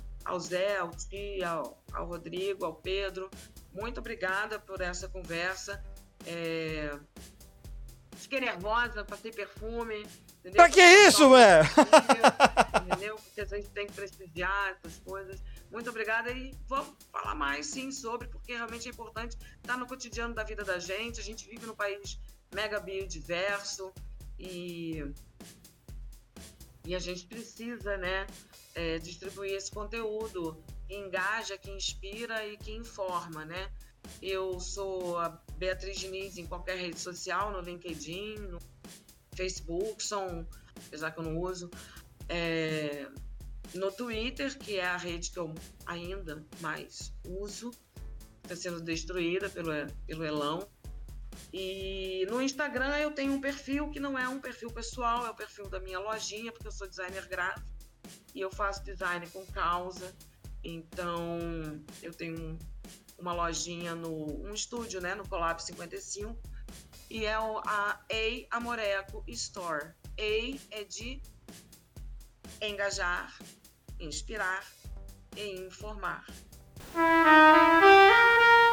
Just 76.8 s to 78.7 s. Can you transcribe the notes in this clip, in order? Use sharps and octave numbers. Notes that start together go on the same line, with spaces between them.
E4
D#4
E4
G4
A#4
A#4